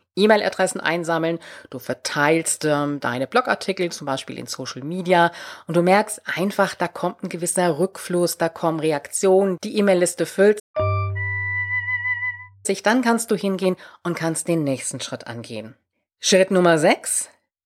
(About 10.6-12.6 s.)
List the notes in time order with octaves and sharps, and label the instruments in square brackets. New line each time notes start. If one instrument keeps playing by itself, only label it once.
[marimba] G2 D#5 [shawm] D6
[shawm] B5